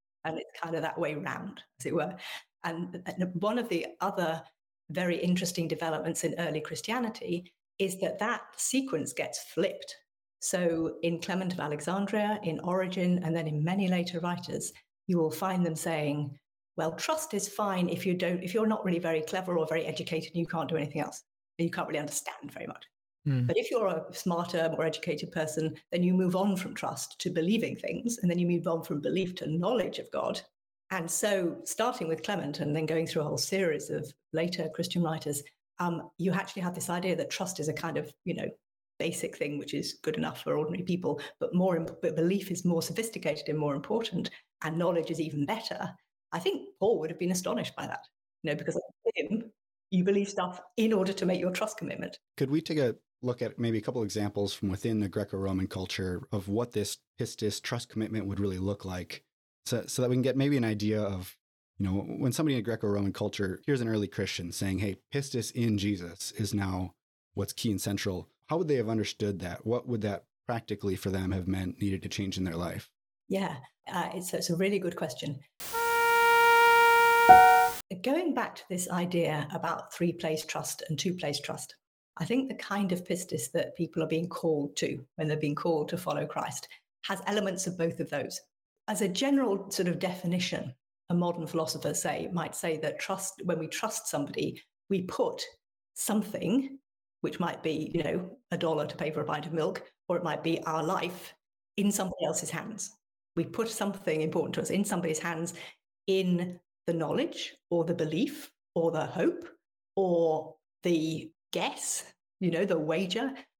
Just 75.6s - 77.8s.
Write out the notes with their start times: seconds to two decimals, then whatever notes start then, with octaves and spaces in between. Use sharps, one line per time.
75.75 A#4
77.29 F#5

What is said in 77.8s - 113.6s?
Going back to this idea about three place trust and two place trust, I think the kind of pistis that people are being called to when they're being called to follow Christ has elements of both of those. As a general sort of definition, a modern philosopher say might say that trust when we trust somebody, we put something, which might be, you know, a dollar to pay for a pint of milk, or it might be our life in somebody else's hands. We put something important to us in somebody's hands in the knowledge or the belief or the hope or the guess, you know, the wager,